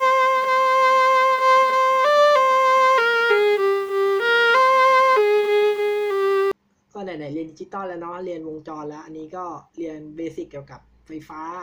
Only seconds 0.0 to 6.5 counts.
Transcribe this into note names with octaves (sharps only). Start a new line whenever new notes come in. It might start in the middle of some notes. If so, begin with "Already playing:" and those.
Already playing: C5
C5
C5
C5
D5
C5
A#4
G#4
G4
G4
A#4
C5
G#4
G#4
G#4
G4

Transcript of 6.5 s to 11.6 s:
ก็ไหนๆเรียนดิจิตอลแล้วเนาะเรียนวงจรแล้ว อันนี้ก็ เรียน basic เกี่ยวกับไฟฟ้า